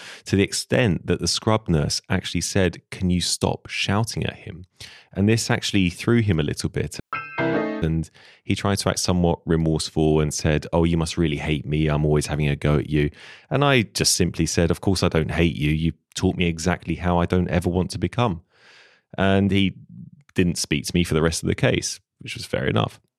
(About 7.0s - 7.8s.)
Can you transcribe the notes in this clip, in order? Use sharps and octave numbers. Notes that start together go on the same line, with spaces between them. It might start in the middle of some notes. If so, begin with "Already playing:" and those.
E6 G6 C7 D#7 E7
C2 E3 E4 A#4 G6 C7
A3 C#4 D#4 A4 D#5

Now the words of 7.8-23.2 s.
And he tried to act somewhat remorseful and said, Oh, you must really hate me. I'm always having a go at you. And I just simply said, Of course, I don't hate you. You taught me exactly how I don't ever want to become. And he didn't speak to me for the rest of the case, which was fair enough